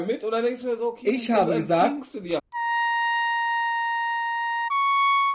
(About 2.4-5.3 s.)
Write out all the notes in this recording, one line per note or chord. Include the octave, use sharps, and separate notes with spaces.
A#5
C#6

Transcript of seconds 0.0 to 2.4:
mit und dann denkst du dir so, okay, Ich habe dann gesagt, trinkst du dir